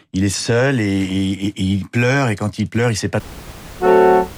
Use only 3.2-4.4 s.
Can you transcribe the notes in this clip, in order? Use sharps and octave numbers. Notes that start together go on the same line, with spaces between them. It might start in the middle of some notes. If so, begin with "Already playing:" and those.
F#3 A3 C4 F#4 A4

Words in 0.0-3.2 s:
Il est seul et, et- et il pleure et quand il pleure, il sait pas